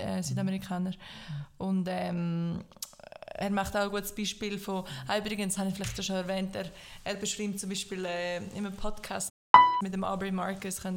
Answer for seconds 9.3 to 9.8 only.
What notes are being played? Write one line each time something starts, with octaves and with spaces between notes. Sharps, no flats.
B5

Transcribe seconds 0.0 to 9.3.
äh, Südamerikaner und ähm, er macht auch ein gutes Beispiel von, ah, übrigens habe ich vielleicht schon erwähnt, er, er beschreibt zum Beispiel äh, in einem Podcast